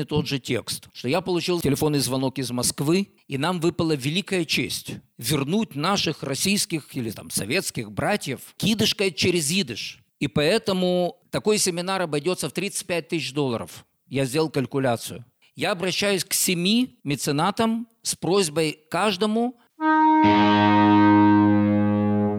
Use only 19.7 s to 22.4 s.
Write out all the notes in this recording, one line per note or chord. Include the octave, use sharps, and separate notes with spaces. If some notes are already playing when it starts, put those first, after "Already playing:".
D#4
G#2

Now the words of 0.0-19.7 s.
тот же текст, что я получил телефонный звонок из Москвы, и нам выпала великая честь вернуть наших российских или там советских братьев кидышкой через идыш. И поэтому такой семинар обойдется в 35 тысяч долларов. Я сделал калькуляцию. Я обращаюсь к семи меценатам с просьбой каждому